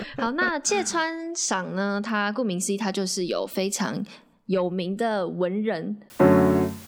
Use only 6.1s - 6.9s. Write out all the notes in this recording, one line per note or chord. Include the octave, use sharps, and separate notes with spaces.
F#2 D3 F#3 A3 C#4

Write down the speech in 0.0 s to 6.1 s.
好，那芥川赏呢？它顾名思义，它就是有非常有名的文人。